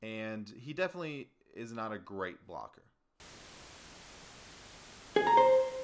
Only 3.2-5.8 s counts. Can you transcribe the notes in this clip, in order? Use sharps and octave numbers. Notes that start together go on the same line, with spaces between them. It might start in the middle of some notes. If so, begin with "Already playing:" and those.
G#4
A#5
C5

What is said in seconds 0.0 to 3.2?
and he definitely is not a great blocker,